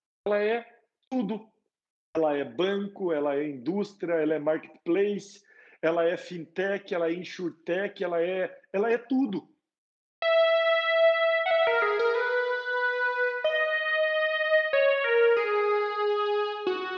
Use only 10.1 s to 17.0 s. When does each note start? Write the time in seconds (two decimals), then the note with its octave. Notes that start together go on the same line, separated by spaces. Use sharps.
10.22 E5
11.46 F#5
11.51 E5
11.67 A#4
11.82 G#4
11.99 A#4
12.15 B4
13.44 D#5
14.73 C#5
15.04 A#4
15.36 G#4
16.67 F#4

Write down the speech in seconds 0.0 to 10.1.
Ela é tudo. Ela é banco, ela é indústria, ela é marketplace, ela é fintech, ela é insurtech, ela é, ela é tudo.